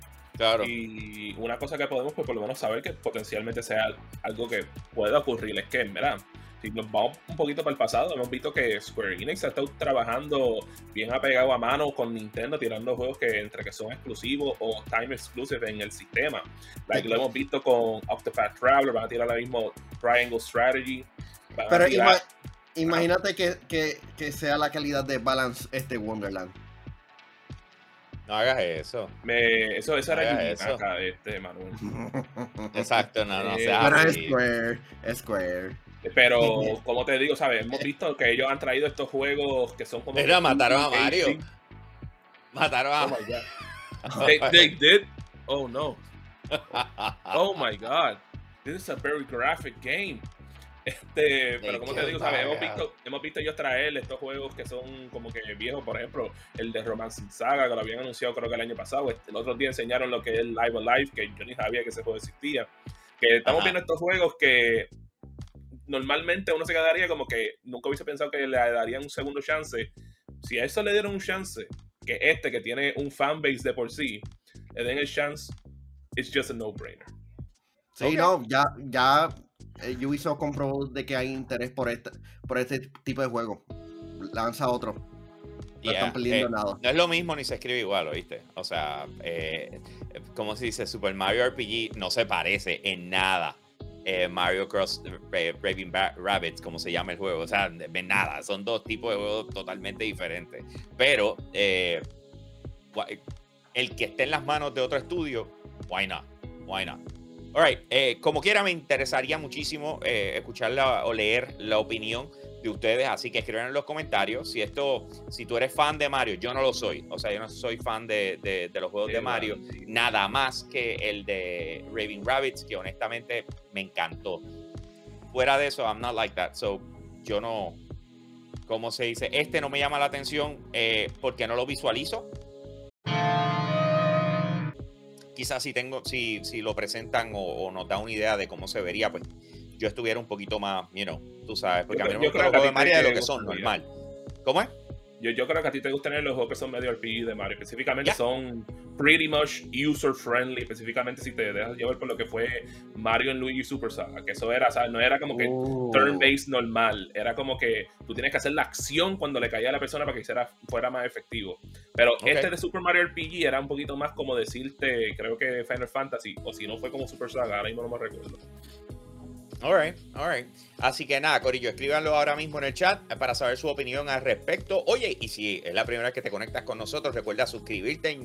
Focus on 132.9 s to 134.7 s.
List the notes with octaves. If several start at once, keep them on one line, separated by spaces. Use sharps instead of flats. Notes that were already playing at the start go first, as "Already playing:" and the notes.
B2 D3 D#3 F3 A3 F5
D#5